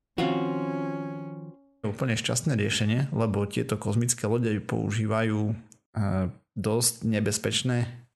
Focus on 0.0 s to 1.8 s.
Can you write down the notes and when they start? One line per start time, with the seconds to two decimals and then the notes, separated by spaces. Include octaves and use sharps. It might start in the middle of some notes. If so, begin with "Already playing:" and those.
0.18 D#3 F3 C4 C#4 F4 F#4